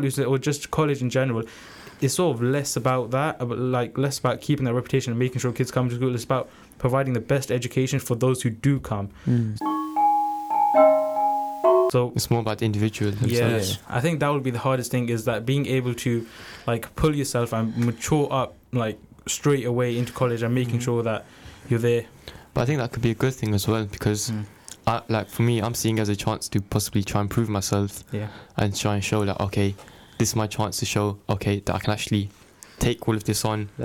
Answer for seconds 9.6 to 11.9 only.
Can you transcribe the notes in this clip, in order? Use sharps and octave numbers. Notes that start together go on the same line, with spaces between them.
D#4 C#6
G#5
G#5 A5
C#4 D#5 G5 C6 E6
G#5
F#4 E5 A#5 C6 C#6